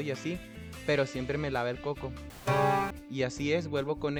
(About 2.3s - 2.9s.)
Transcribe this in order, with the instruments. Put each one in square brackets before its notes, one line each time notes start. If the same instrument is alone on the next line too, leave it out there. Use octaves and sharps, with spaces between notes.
[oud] C#3 [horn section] G3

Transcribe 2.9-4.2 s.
Y así es, vuelvo con